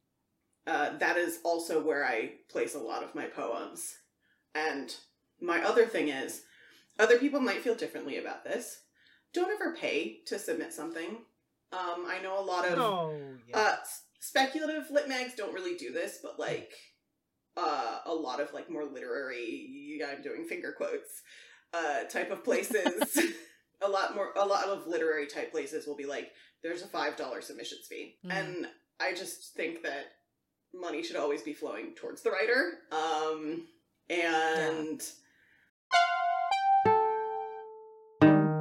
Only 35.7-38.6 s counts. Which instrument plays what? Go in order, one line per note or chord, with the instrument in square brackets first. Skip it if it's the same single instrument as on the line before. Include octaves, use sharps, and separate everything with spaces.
[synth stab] F5 F#5 C6
G5
[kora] A4
[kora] D#3 [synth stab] G3 G#3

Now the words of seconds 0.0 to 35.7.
uh, that is also where I place a lot of my poems. And my other thing is, other people might feel differently about this don't ever pay to submit something. Um, I know a lot of Oh, yeah. uh, speculative lit mags don't really do this, but like uh, a lot of like more literary, I'm doing finger quotes, uh, type of places. a lot more, a lot of literary type places will be like, there's a five dollar submissions fee, Mhm. and I just think that money should always be flowing towards the writer. Um, and